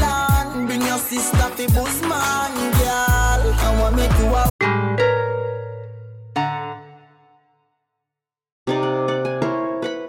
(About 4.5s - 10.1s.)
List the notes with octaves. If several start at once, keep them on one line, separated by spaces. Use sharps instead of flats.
A2 G3 G#3 G4
A#4 B4 C#5
D3 F#5 A#5
C3 D#4 D5
F#5
D5 F#5
G#5
E4 A#4 C5 C#5
B4 F#5 B5